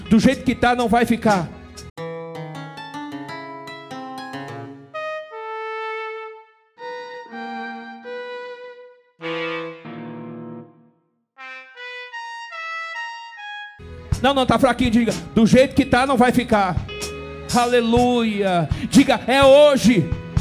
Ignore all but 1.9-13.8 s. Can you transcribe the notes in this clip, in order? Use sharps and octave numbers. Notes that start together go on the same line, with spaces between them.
E3
D#3
C#4
A5
D4
C#3
E4
E5
C4
G#5
C#3
A#2
D#5
A4
B4 A#5
A#3 G5
B4
E3 F3
A#2 D#3 E3 A#3
C4
B4
A#5
E5
A#5
G#5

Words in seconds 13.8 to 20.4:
Não, não, está fraquinho. Diga, do jeito que está, não vai ficar. Aleluia. Diga, é hoje.